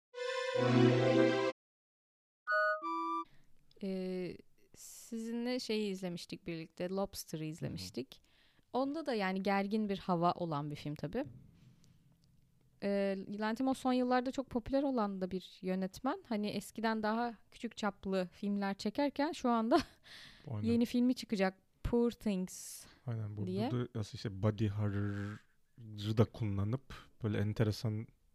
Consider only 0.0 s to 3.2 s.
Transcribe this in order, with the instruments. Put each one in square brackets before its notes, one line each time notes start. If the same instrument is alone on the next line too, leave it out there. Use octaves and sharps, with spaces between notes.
[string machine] B4 C5 A6
B2 A#3 C4 E4 F#4 B4
E4 G4 C5
[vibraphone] D#5 D#6 [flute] F#6
[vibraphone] E4 B5 [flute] D6